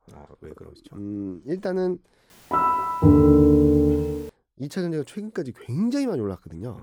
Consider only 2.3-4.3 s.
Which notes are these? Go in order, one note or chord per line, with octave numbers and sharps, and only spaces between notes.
B5 E6
D#2 D3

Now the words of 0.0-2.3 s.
아, 왜 그러시죠? 음, 일단은